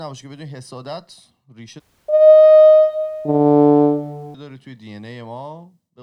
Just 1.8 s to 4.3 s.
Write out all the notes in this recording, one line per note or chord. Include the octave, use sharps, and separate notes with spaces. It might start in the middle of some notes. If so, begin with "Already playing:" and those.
D#5
D3